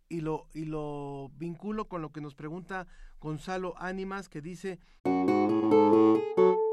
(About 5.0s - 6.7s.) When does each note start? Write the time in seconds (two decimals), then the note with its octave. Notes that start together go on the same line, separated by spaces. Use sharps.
5.05 F#2 F#4
5.28 G#2 F#4
5.49 A2 G#4
5.62 A2
5.71 G#2 A4
5.93 A2 G#4
6.15 G#4
6.37 F#3 A4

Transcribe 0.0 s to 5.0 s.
Y lo, y lo vinculo con lo que nos pregunta Gonzalo Ánimas, que dice,